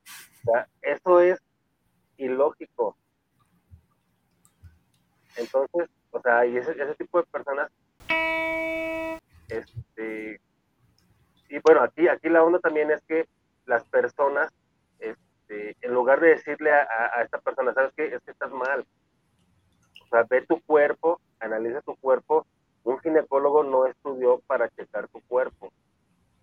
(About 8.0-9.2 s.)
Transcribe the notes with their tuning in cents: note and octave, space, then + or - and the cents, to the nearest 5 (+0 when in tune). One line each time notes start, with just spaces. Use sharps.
E4 -30